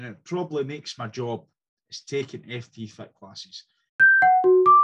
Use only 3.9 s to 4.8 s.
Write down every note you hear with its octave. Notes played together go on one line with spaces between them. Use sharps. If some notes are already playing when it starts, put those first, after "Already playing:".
G6
F#5
F#4
D6